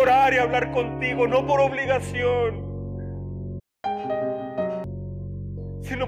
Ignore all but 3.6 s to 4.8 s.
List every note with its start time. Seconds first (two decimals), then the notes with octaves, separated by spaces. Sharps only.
3.84 G#3 G5
4.04 C3
4.10 D#5
4.21 C3
4.40 C3
4.58 F#3 D#5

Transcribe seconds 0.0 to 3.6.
orar y a hablar contigo, no por obligación,